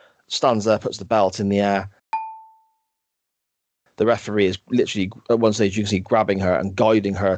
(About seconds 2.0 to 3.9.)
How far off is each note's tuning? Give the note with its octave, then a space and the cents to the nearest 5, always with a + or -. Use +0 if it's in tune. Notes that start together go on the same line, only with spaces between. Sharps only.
A5 +10